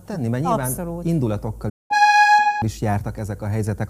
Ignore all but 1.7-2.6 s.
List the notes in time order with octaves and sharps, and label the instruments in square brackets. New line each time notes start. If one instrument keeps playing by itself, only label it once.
[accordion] G#5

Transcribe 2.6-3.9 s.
is jártak ezek a helyzetek,